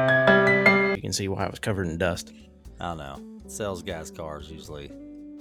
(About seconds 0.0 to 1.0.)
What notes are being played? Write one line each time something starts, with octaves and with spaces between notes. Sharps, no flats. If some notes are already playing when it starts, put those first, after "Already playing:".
Already playing: C3
G#6
G3 G#6
B6
G3 C7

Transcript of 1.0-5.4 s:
you can see why I was covered in dust. i don't know sales guys cars usually